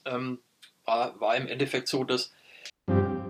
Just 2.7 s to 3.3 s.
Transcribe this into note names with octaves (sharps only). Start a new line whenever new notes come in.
G2 F3 C4 G4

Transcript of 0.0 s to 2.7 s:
Ähm, war, war im Endeffekt so, dass,